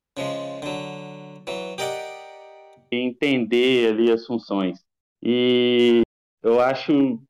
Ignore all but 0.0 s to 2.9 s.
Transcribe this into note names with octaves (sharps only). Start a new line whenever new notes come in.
C#3 F3 G#3
D3 F#3
E3 F#3
G4 A#4 D5 D#5 F#5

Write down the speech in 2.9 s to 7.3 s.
entender ali as funções. E eu acho